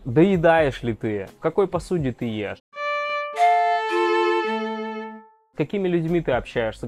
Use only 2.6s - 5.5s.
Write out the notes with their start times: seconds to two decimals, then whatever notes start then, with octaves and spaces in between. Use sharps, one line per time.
2.76 D5
3.38 A4 F5
3.90 F4
4.46 A3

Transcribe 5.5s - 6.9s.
Какими людьми ты общаешься?